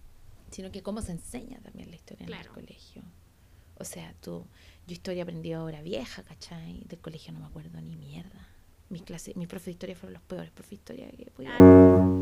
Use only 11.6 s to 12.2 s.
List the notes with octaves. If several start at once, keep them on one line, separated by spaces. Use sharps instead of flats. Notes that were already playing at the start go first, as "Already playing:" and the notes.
Already playing: F#2